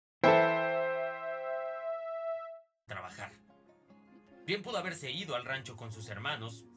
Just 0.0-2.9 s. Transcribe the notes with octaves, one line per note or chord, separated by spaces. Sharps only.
E3 E4 A4 C5 E5 G5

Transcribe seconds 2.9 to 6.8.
trabajar. Bien pudo haberse ido al rancho con sus hermanos,